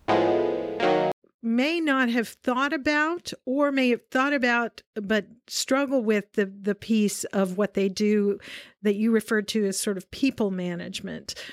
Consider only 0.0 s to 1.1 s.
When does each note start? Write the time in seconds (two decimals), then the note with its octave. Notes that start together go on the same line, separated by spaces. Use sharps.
0.08 A2 F3 G#3 B3
0.80 D#3 F#3 A#3